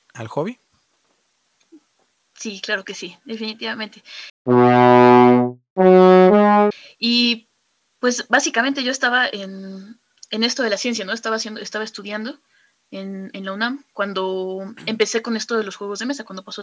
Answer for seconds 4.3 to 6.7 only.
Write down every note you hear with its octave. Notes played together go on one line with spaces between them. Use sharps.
B2
F#3
G#3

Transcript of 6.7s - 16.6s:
Y pues básicamente yo estaba en, en esto de la ciencia, ¿no? Estaba haciendo, estaba estudiando en, en, la UNAM cuando empecé con esto de los juegos de mesa, cuando pasó